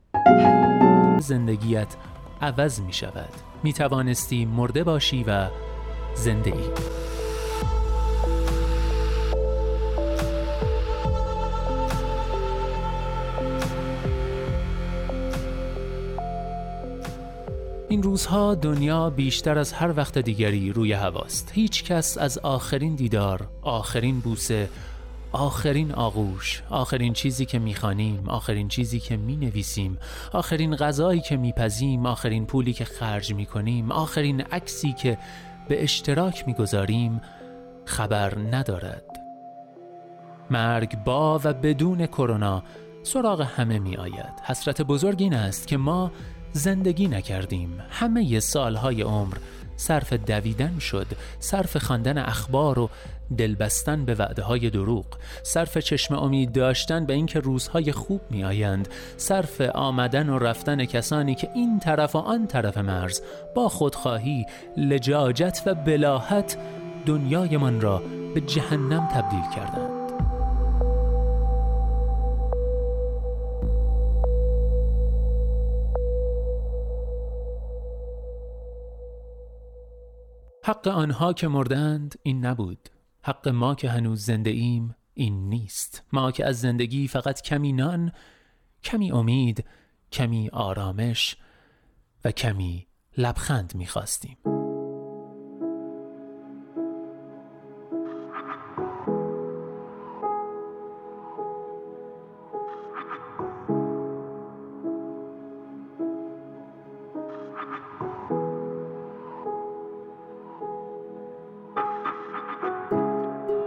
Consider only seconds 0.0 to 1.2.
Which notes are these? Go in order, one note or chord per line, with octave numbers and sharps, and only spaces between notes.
G#5
B1 B2 G#3 F5
G#5
G#5
B1 B2 G#3 A5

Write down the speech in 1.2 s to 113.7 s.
زندگیت عوض می شود می توانستی مرده باشی و زنده ای این روزها دنیا بیشتر از هر وقت دیگری روی هواست. هیچ کس از آخرین دیدار، آخرین بوسه، آخرین آغوش آخرین چیزی که می‌خوانیم آخرین چیزی که می‌نویسیم آخرین غذایی که میپزیم آخرین پولی که خرج می‌کنیم آخرین عکسی که به اشتراک می‌گذاریم خبر ندارد. مرگ با و بدون کرونا سراغ همه می آید حسرت بزرگ این است که ما زندگی نکردیم. همه سالهای عمر صرف دویدن شد صرف خواندن اخبار و دلبستن به وعده های دروغ صرف چشم امید داشتن به اینکه روزهای خوب می آیند صرف آمدن و رفتن کسانی که این طرف و آن طرف مرز با خودخواهی لجاجت و بلاحت دنیایمان را به جهنم تبدیل کردند. حق آنها که مردند این نبود. حق ما که هنوز زنده ایم این نیست. ما که از زندگی فقط کمی نان کمی امید کمی آرامش و کمی لبخند می‌خواستیم.